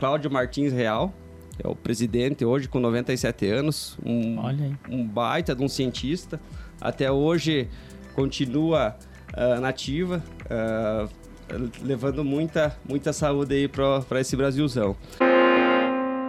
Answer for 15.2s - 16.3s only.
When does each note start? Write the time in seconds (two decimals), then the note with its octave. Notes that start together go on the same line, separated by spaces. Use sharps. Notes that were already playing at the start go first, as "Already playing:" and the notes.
Already playing: A#2 F3 G#3 C4 C#4 F4
15.57 C4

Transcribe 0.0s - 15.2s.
Cláudio Martins Real, é o presidente hoje com 97 anos, um, um baita de um cientista. Até hoje continua uh, nativa, uh, levando muita, muita saúde aí para esse Brasilzão.